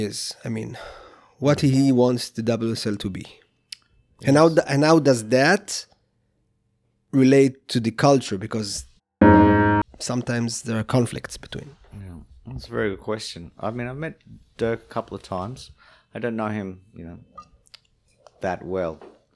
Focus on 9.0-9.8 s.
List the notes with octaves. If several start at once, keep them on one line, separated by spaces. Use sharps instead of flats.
G#2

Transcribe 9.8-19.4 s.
sometimes there are conflicts between. Yeah, that's a very good question. I mean, I've met Dirk a couple of times. I don't know him, you know, that well.